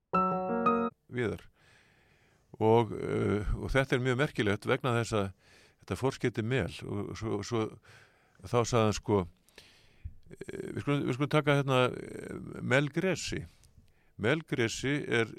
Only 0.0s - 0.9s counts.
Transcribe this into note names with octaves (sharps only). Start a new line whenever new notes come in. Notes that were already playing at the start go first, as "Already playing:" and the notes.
F#3 E6
F#3
A#3
A#3 D#6